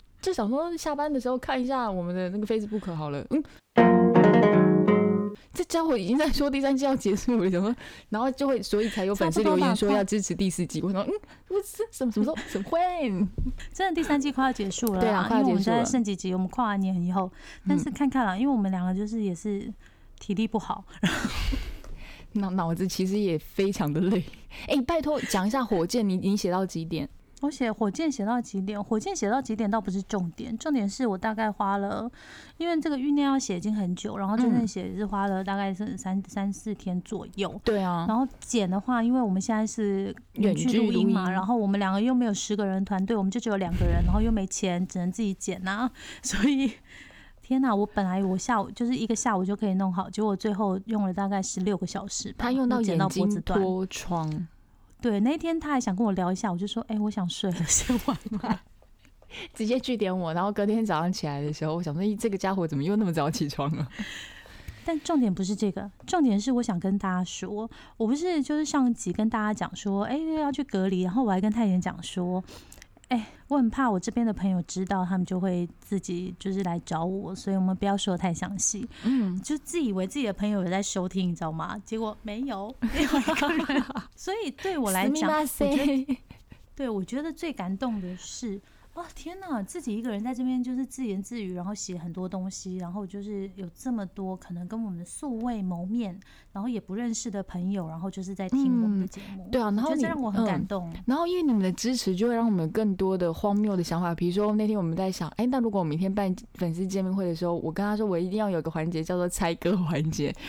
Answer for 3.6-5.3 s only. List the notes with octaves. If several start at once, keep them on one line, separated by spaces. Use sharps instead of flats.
F#2 F3 A#3
F2 D#3 F#3 A#3
G#3
A#3
G#3
F#2 D#3 F#3
G#2 F#3 G#3